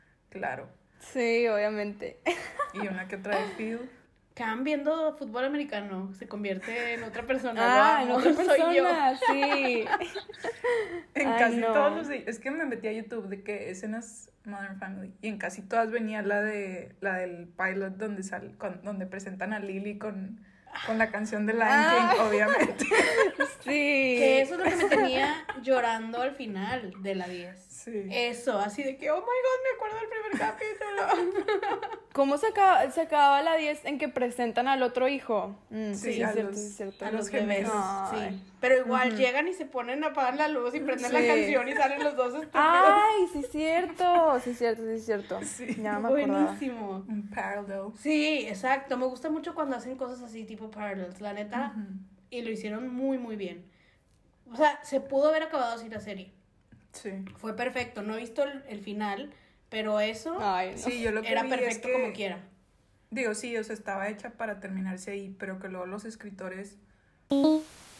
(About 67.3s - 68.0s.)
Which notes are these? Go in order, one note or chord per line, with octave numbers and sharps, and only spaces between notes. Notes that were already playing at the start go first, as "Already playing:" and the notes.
C#4
D#4